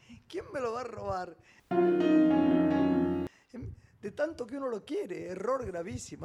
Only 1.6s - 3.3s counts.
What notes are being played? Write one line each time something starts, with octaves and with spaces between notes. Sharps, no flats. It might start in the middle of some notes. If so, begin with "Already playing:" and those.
F#3 F4
D#3
D#3 D#4
F2
F2 C#4
F2
D#4
D#3
F#3 C#4
F2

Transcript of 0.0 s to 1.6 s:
¿Quién me lo va a robar?